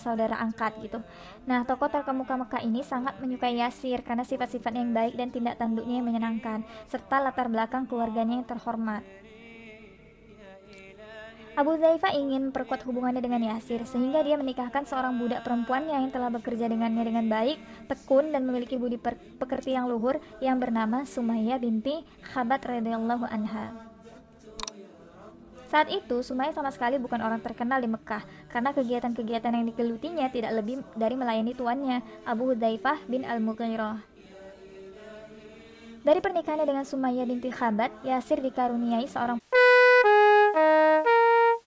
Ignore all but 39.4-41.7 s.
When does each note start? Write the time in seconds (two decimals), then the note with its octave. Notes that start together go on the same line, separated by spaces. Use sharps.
39.54 B4
40.04 G#4
40.55 D#4
41.06 A#4